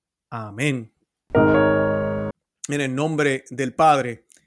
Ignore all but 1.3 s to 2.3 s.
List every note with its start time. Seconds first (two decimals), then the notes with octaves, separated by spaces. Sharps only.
1.35 G#1 G#2 D#3 G#3 A#4
1.54 C#5